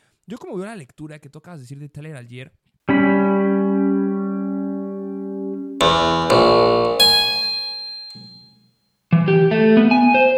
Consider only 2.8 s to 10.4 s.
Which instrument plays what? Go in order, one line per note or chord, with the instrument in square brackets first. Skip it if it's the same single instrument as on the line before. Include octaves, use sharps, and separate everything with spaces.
[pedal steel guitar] G3 C#4 B5
[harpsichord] E2
A#1
G#5
[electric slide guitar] E3
G4
A3
B3
G#5
C5